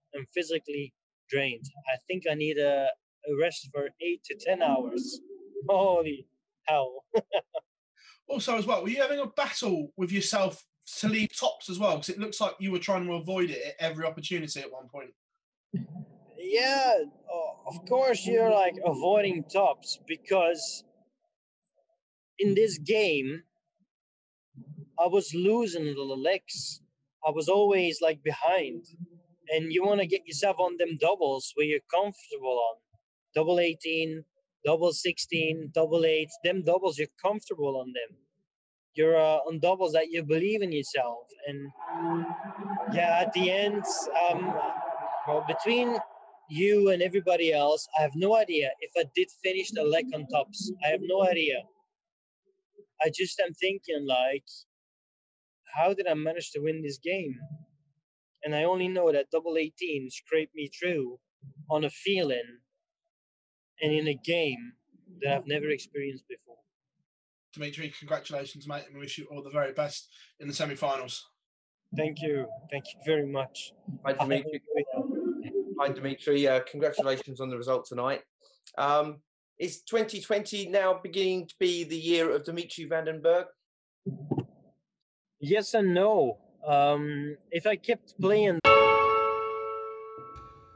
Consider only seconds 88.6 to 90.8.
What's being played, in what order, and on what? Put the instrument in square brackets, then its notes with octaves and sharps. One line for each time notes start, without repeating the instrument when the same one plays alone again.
[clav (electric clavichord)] A4 C#5 [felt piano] C#6 E6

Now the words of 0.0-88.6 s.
and physically drained. I think I need a, a rest for eight to ten hours. Holy hell. Also, as well, were you having a battle with yourself to leave tops as well? Because it looks like you were trying to avoid it at every opportunity at one point. Yeah, of course you're like avoiding tops because in this game I was losing the legs. I was always like behind. And you want to get yourself on them doubles where you're comfortable on. Double 18, double 16, double 8. Them doubles, you're comfortable on them. You're uh, on doubles that you believe in yourself. And yeah, at the end, um, well, between you and everybody else, I have no idea if I did finish the leg on tops. I have no idea. I just am thinking like, how did I manage to win this game? And I only know that double 18 scraped me through on a feeling and in a game that I've never experienced before. Dimitri, congratulations, mate, and we wish you all the very best in the semi-finals. Thank you. Thank you very much. Hi, Dimitri. Hi, Dimitri. Uh, congratulations on the result tonight. Um, is 2020 now beginning to be the year of Dimitri Van den Bergh? Yes and no. Um, if I kept playing